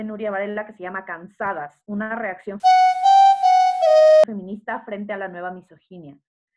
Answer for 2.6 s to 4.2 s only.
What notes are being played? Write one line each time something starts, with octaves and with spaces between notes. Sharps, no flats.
F#5
G5
F#5
E5
D#5